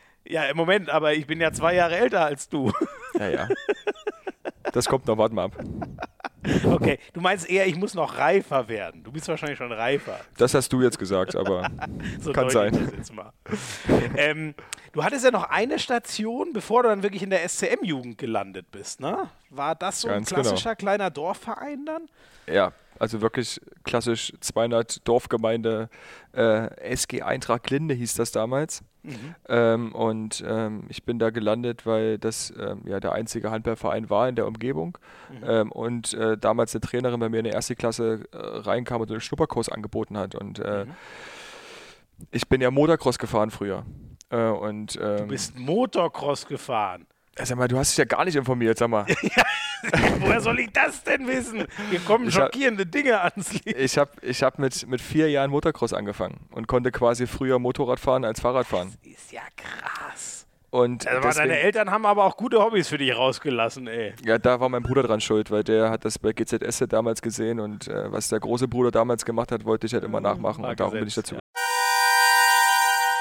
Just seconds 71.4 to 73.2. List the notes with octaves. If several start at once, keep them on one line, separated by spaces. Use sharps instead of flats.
B4 G5 A#5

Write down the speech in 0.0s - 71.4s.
Ja, im Moment, aber ich bin ja zwei Jahre älter als du. Ja, ja. Das kommt noch, warte mal ab. Okay, du meinst eher, ich muss noch reifer werden. Du bist wahrscheinlich schon reifer. Das hast du jetzt gesagt, aber so kann sein. Ähm, du hattest ja noch eine Station, bevor du dann wirklich in der SCM-Jugend gelandet bist, ne? War das so Ganz ein genau. klassischer genau. kleiner Dorfverein dann? Ja, also wirklich klassisch 200 Dorfgemeinde, äh, SG Eintracht Linde hieß das damals. Mhm. Ähm, und ähm, ich bin da gelandet, weil das ähm, ja der einzige Handballverein war in der Umgebung. Mhm. Ähm, und äh, damals eine Trainerin bei mir in der erste Klasse äh, reinkam und einen Schnupperkurs angeboten hat. Und äh, mhm. ich bin ja Motocross gefahren früher. Äh, und, du ähm, bist Motocross gefahren? Sag mal, du hast dich ja gar nicht informiert, sag mal. Woher soll ich das denn wissen? Hier kommen ich schockierende hab, Dinge ans Licht. Ich habe ich hab mit, mit vier Jahren Motocross angefangen und konnte quasi früher Motorrad fahren als Fahrrad fahren. Das ist ja krass. Und also deswegen, deine Eltern haben aber auch gute Hobbys für dich rausgelassen, ey. Ja, da war mein Bruder dran schuld, weil der hat das bei GZS damals gesehen und äh, was der große Bruder damals gemacht hat, wollte ich halt immer hm, nachmachen und darum bin ich dazu ja.